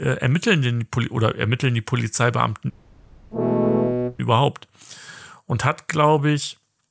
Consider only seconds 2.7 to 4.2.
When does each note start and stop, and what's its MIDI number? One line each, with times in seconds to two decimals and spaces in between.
3.34 4.07 47
3.34 3.87 52
3.34 3.87 56
3.34 3.87 57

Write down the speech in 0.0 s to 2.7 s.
äh, ermitteln denn die Poli oder ermitteln die Polizeibeamten